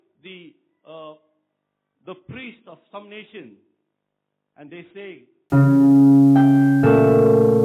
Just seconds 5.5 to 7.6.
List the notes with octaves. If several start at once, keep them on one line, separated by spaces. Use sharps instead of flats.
C#3
G5
A#2 A3 E7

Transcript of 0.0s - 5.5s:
the, uh, the priest of some nation. And they say,